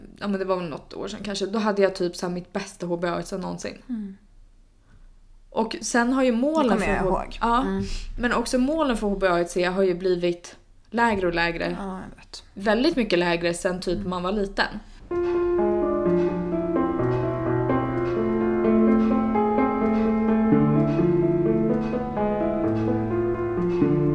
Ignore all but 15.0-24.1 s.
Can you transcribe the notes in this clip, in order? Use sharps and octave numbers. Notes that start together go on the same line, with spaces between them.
F4
F4
G#3
D4
F3
F3
E4
C4
B2
E4
B2
C4
F4
A3
F4
A3
C4
C4
G#4
C4
A3
A3
A3
D3
E4
F3
E4
A3
B3
B3
G#3
E4
A2
B3
F4
F4
F3
D3